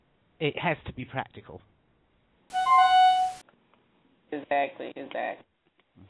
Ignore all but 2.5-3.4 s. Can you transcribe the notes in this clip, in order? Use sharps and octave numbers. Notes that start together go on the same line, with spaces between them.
F#5
C6
F#5